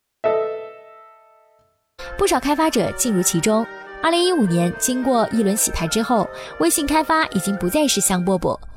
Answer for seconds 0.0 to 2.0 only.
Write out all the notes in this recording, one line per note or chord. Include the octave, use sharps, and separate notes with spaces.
A4 D#5 E5